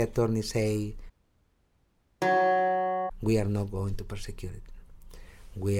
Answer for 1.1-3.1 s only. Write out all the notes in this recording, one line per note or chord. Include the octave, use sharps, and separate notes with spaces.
F#3